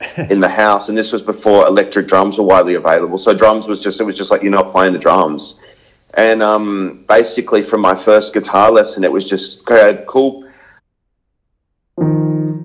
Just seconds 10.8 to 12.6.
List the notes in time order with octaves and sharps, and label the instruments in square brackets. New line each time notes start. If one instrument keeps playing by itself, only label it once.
[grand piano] D#3 F3